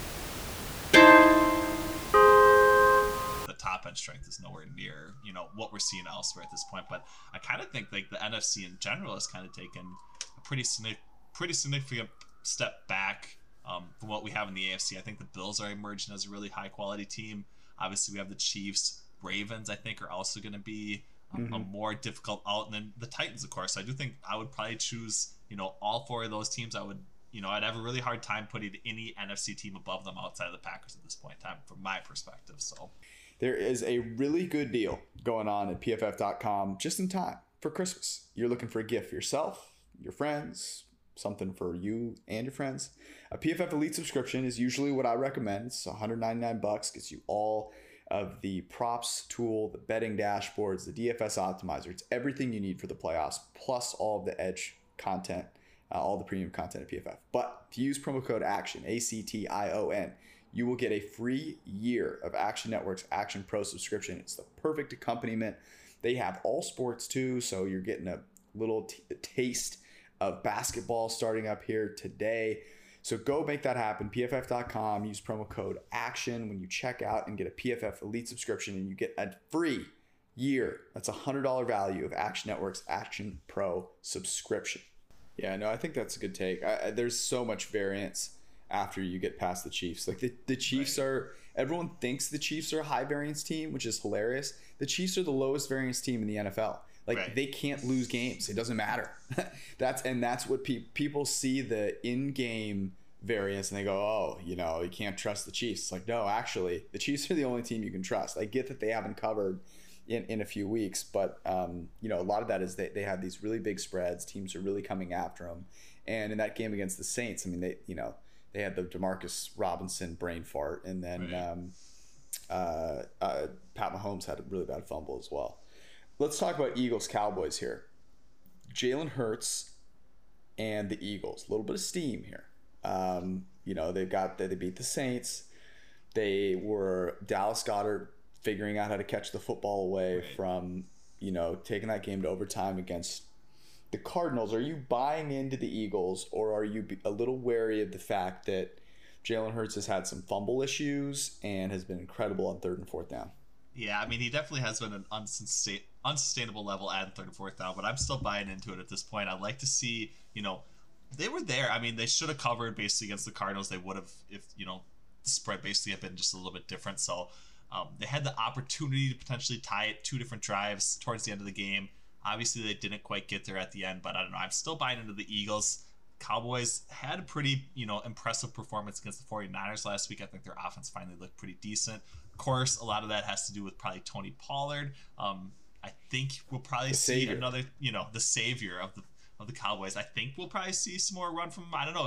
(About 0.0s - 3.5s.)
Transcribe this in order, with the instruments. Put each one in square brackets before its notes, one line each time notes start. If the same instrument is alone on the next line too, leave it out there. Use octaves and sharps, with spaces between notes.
[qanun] D#4 E4 C5 A5
[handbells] G#4 [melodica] C5